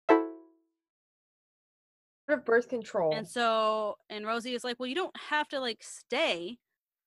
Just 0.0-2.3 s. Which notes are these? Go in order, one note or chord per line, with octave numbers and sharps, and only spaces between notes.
E4 F#4 A4 C5 E5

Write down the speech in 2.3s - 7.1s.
heard of birth control? and so and rosie is like well you don't have to like stay